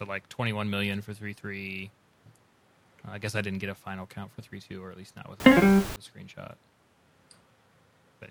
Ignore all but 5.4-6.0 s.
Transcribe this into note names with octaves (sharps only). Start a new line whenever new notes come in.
C4
C#4
F3
G3